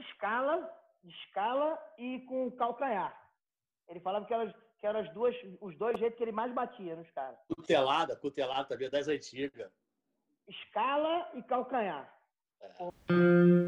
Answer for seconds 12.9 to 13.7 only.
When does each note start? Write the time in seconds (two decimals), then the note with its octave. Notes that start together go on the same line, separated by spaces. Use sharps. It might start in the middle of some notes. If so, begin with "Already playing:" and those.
13.10 F3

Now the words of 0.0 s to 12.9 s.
escala, de escala e com calcanhar. Ele falava que eram, que eram as duas, os dois jeitos que ele mais batia nos caras. Cutelada, cutelada também, das antigas. Escala e calcanhar. Por